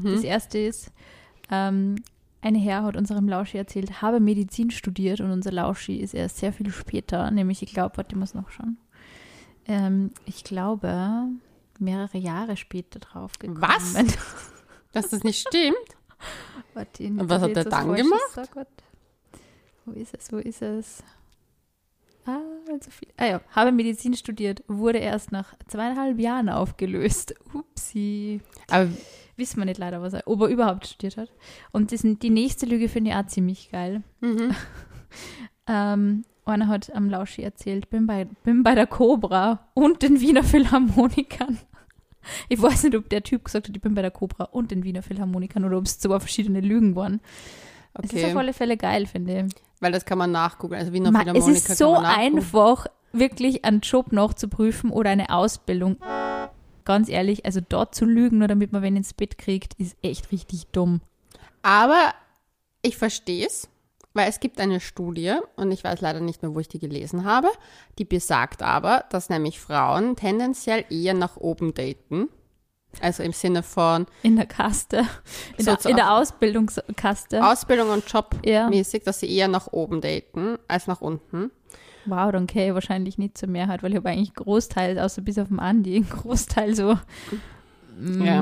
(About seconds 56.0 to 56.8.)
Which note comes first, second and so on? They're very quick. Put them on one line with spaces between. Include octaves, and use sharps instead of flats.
F#4 A3 C#4